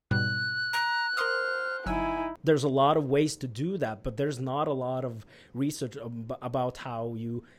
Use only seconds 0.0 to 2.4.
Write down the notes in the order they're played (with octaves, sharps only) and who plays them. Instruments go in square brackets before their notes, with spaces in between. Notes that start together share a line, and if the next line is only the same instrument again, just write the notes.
[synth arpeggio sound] G#2 B2 G3 [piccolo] F#6
[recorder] A#5
[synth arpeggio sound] A#4 C6 D#6 [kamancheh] C5 [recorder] F6
[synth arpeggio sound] G1 F#3 E6 [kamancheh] D#4 E4 [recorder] G#5